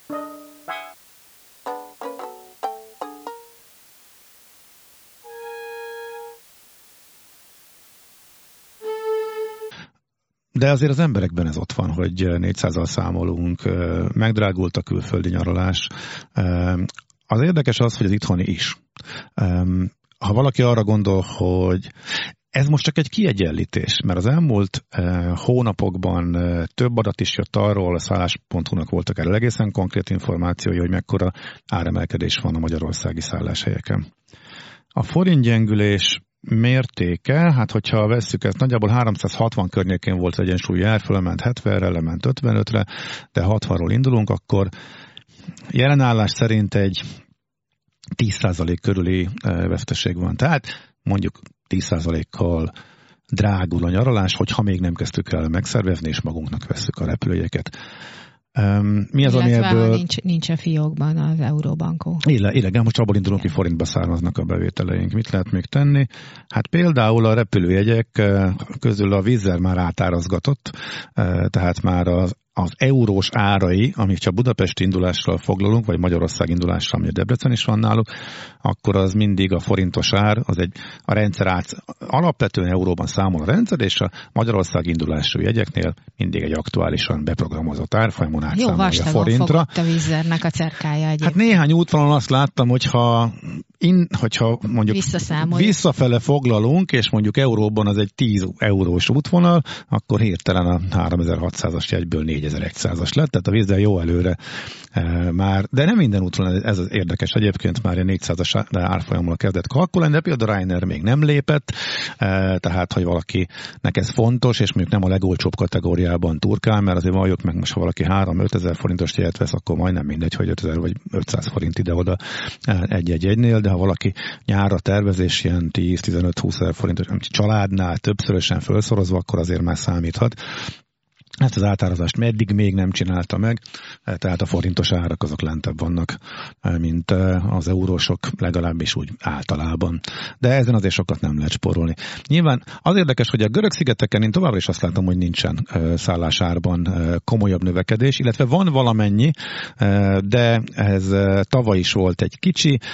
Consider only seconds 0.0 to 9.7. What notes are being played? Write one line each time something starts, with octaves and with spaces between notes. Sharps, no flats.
D4 D#5
E5 F#5 G#5 C6 D#6
G#3 B3 D4
A#3 C#4 B4
F#3 B3 A4
A3 G5
D3 G#4
A#4
A#4 G#5
A4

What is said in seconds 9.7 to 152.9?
de azért az emberekben ez ott van, hogy 400-al számolunk, megdrágult a külföldi nyaralás. Az érdekes az, hogy az itthoni is. Ha valaki arra gondol, hogy ez most csak egy kiegyenlítés, mert az elmúlt uh, hónapokban uh, több adat is jött arról, a szállás.hu-nak voltak erről egészen konkrét információi, hogy mekkora áremelkedés van a magyarországi szálláshelyeken. A forint gyengülés mértéke, hát hogyha vesszük ezt, nagyjából 360 környékén volt egyensúly jár, fölment 70-re, lement 55-re, de 60-ról indulunk, akkor jelenállás szerint egy 10% körüli veszteség van. Tehát mondjuk 10%-kal drágul a nyaralás, hogyha még nem kezdtük el megszervezni, és magunknak vesszük a repülőjegyeket. Um, mi az, ami ebből... nincs, nincs a fiókban az Euróbankó. Igen, most abból indulunk, hogy forintba származnak a bevételeink. Mit lehet még tenni? Hát például a repülőjegyek közül a vízzel már átárazgatott, tehát már az az eurós árai, amik csak Budapest indulással foglalunk, vagy Magyarország indulással, ami a Debrecen is van náluk, akkor az mindig a forintos ár, az egy a rendszer át, alapvetően euróban számol a rendszer, és a Magyarország indulású jegyeknél mindig egy aktuálisan beprogramozott árfolyamon átszámolja Jó, forintra. a vízernek a cerkája egyébként. Hát néhány útvonalon azt láttam, hogyha, in, hogyha mondjuk visszafele foglalunk, és mondjuk euróban az egy 10 eurós útvonal, akkor hirtelen a 3600-as jegyből 4 4100-as lett, tehát a vízzel jó előre e, már, de nem minden úton ez az érdekes, egyébként már a 400-as árfolyammal kezdett kalkulálni, de például a Reiner még nem lépett, e, tehát hogy valakinek ez fontos, és mondjuk nem a legolcsóbb kategóriában turkál, mert azért valljuk meg most, ha valaki 3-5 ezer forintos jegyet vesz, akkor majdnem mindegy, hogy 5000 vagy 500 forint ide-oda egy-egy egynél, de ha valaki nyárra tervezés ilyen 10-15-20 ezer forintos családnál többszörösen felszorozva, akkor azért már számíthat. Ezt az átárazást meddig még nem csinálta meg, tehát a forintos árak azok lentebb vannak, mint az eurósok legalábbis úgy általában. De ezen azért sokat nem lehet sporolni. Nyilván az érdekes, hogy a görög szigeteken én továbbra is azt látom, hogy nincsen szállásárban komolyabb növekedés, illetve van valamennyi, de ez tavaly is volt egy kicsi,